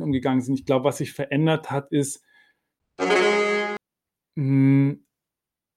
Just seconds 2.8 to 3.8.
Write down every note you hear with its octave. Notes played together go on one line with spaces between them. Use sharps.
F#2
F#3
G#3
F#3
G#3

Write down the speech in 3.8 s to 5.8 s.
mh, hm,